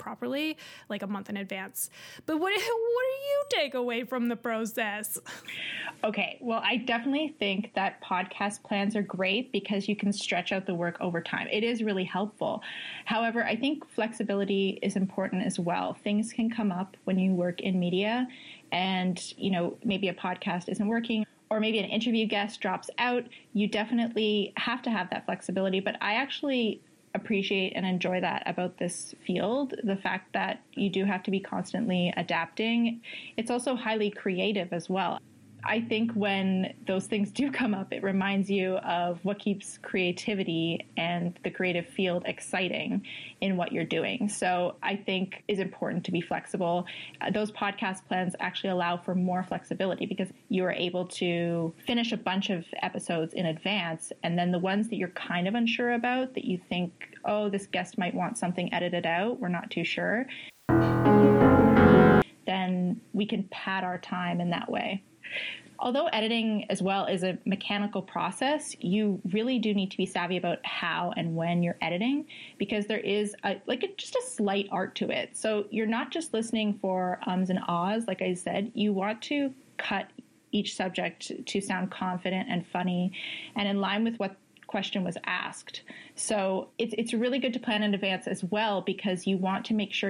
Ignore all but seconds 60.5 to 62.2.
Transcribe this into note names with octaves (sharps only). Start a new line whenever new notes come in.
E1 E4
G#3 C#4
C#4
F#1 C4
A3
E2 G#3
F#3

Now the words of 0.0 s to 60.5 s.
properly, like a month in advance. But what what do you take away from the process? Okay, well, I definitely think that podcast plans are great because you can stretch out the work over time. It is really helpful. However, I think flexibility is important as well. Things can come up when you work in media and, you know, maybe a podcast isn't working or maybe an interview guest drops out, you definitely have to have that flexibility. But I actually appreciate and enjoy that about this field the fact that you do have to be constantly adapting. It's also highly creative as well. I think when those things do come up, it reminds you of what keeps creativity and the creative field exciting in what you're doing. So I think is important to be flexible. Uh, those podcast plans actually allow for more flexibility because you are able to finish a bunch of episodes in advance and then the ones that you're kind of unsure about that you think, oh, this guest might want something edited out, we're not too sure,